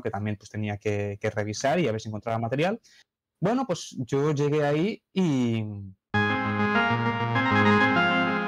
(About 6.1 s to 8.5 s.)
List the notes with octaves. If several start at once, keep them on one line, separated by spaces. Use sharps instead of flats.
G#2 G#5
C4
G#2
G#3
A#3 F5
A#2
A#3
A#2
C4 G#5
A#5
G#2 G#5
G#3 A#5
C4 G#5
F3 F5
C4
G#3